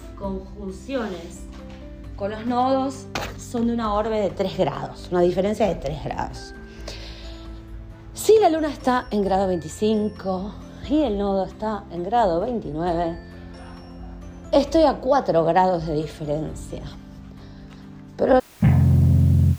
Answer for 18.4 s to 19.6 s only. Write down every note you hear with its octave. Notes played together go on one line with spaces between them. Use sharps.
F2 C3 D#3 G#3